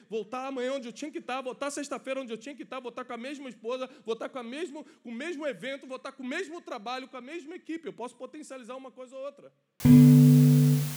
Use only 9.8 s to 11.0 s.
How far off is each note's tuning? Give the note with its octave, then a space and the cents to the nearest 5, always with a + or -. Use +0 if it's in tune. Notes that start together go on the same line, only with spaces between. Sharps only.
D3 +0 B3 +0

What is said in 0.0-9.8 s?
voltar amanhã onde eu tinha que estar, voltar sexta-feira onde eu tinha que estar, voltar com a mesma esposa, voltar com, a mesmo, com o mesmo evento, voltar com o mesmo trabalho, com a mesma equipe. Eu posso potencializar uma coisa ou outra,